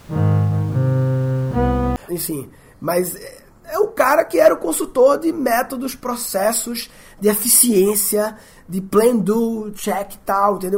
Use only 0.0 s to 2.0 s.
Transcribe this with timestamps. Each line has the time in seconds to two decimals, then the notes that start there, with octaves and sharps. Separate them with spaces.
0.10 G#2 D#3
0.70 C3
1.52 C2 B3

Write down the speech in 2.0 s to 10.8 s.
Enfim. Mas é o cara que era o consultor de métodos, processos, de eficiência, de plan do, check tal, entendeu?